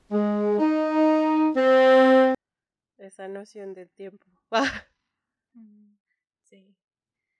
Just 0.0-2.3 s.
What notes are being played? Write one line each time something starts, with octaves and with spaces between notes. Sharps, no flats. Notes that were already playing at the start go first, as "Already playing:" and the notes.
G#3
D#4
C4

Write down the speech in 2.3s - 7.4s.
esa noción del tiempo. sí.